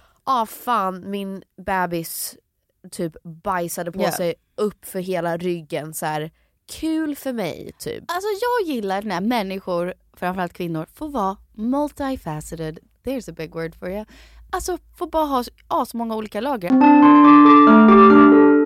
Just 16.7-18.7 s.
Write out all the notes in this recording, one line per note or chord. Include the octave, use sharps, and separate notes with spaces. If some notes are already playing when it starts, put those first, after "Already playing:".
Already playing: C4
D4 A5
D4 C6
C6
D4 D6
A4 D6
A3 F6
G4 D6
D4 F6
A4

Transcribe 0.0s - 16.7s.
ah fan min bebis typ bajsade på Ja. sig upp för hela ryggen så här. Kul för mig typ. Alltså jag gillar när människor, framförallt kvinnor, får vara multifaceted. There's a big word for you. Alltså får bara ha så- många olika lager.